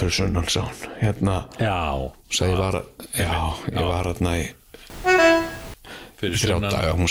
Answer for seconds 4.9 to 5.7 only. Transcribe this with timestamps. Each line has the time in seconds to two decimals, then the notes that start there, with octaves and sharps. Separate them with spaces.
5.06 F#4
5.18 E4